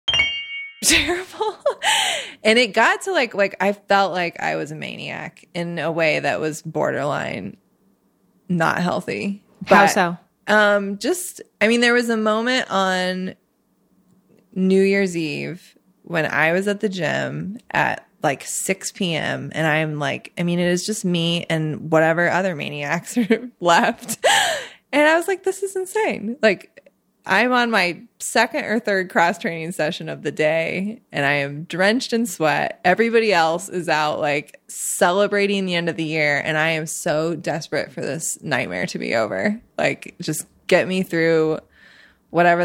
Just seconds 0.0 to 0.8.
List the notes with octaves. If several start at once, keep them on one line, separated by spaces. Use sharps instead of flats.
G7
F7
C#7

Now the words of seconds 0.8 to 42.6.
terrible. and it got to like like I felt like I was a maniac in a way that was borderline not healthy. How But, so? Um just I mean there was a moment on New Year's Eve when I was at the gym at like 6 p.m. and I'm like I mean it is just me and whatever other maniacs are left. And I was like this is insane. Like I'm on my second or third cross training session of the day and I am drenched in sweat. Everybody else is out like celebrating the end of the year and I am so desperate for this nightmare to be over. Like just get me through whatever